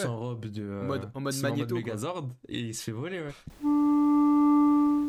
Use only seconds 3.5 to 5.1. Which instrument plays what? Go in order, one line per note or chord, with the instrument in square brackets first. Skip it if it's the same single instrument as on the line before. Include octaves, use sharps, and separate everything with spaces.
[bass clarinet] D4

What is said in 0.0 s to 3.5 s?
s'enrobe de. euh, mode- en mode il magnéto. Megazord et il se fait voler, ouais.